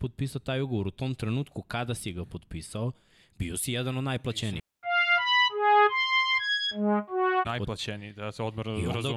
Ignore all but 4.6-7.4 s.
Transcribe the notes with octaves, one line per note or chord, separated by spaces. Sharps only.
F5
B5
G#4
C6
G#6
G#3
F#4